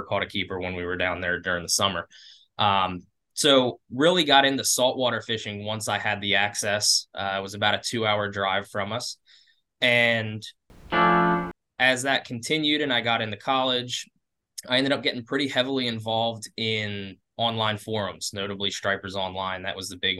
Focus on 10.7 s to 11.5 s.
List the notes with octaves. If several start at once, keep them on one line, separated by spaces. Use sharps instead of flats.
F3 A3 C#4 D4 E4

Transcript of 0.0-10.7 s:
caught a keeper when we were down there during the summer. Um, so really got into saltwater fishing once I had the access. Uh, it was about a two hour drive from us. And